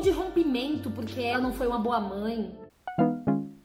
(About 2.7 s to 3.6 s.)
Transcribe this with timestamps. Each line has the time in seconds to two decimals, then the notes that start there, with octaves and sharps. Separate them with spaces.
2.87 F#5
2.98 E3 G#3 B3 D#4 F5
3.27 D#3 G#3 C#4 F4